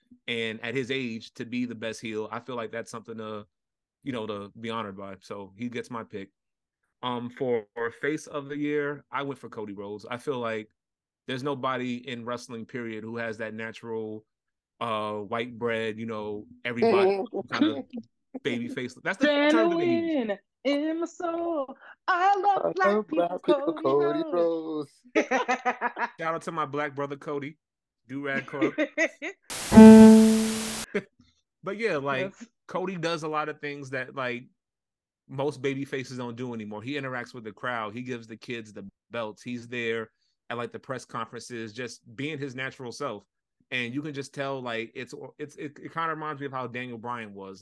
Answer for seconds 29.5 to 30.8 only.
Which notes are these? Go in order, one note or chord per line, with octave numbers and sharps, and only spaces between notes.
A3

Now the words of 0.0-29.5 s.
And at his age, to be the best heel, I feel like that's something to, you know, to be honored by. So he gets my pick. Um, for, for face of the year, I went for Cody Rhodes. I feel like there's nobody in wrestling period who has that natural uh white bread, you know, everybody kind of baby face. That's the term in my soul. I love black, love people, black people, Cody, Cody Rhodes. Shout out to my black brother Cody, do rad club.